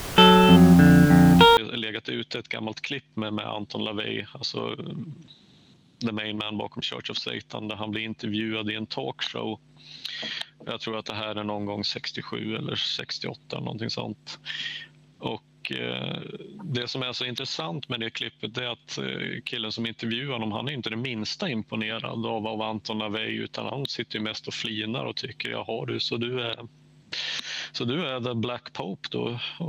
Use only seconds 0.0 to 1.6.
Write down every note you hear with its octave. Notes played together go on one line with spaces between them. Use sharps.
F#3 A4
F2
D3
F2
A#4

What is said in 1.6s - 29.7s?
legat ute ett gammalt klipp med, med Anton LaVey, alltså the main man bakom Church of Satan, där han blir intervjuad i en talkshow. Jag tror att det här är någon gång 67 eller 68, någonting sånt. Och eh, det som är så intressant med det klippet är att eh, killen som intervjuar honom, han är inte det minsta imponerad av, av Anton LaVey utan han sitter mest och flinar och tycker jaha du, så du är så du är the Black Pope då.